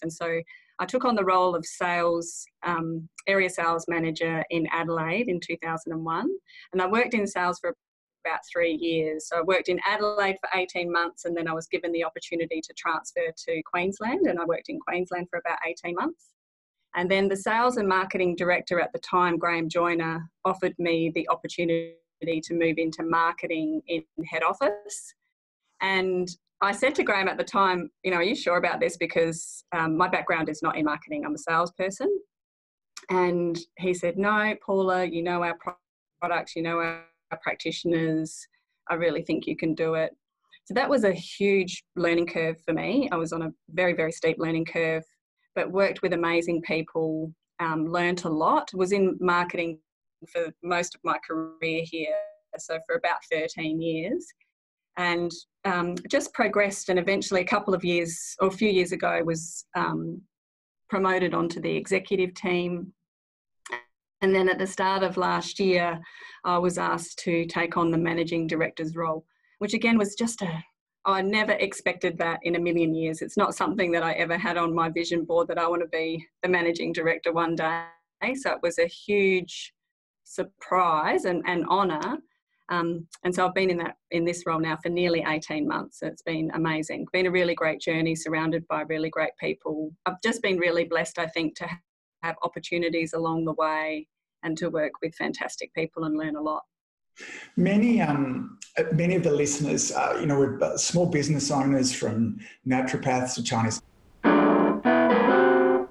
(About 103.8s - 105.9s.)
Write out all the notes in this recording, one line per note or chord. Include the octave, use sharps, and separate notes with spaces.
F3 F#3 G#3 A3 D4
B2 B3 E4
F#2 G#3 A#4 B4
C4 F#4 G4